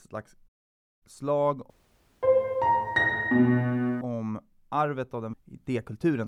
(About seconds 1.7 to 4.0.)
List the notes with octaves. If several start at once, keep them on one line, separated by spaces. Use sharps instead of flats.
C5
A#5
A#6
B2